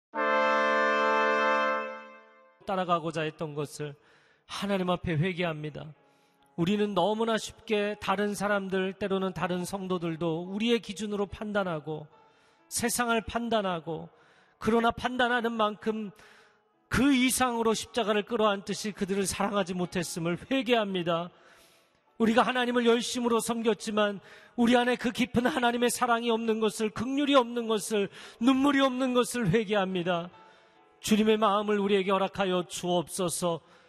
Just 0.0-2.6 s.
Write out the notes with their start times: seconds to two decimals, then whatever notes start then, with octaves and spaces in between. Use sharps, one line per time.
0.16 A3 D4 A4 C5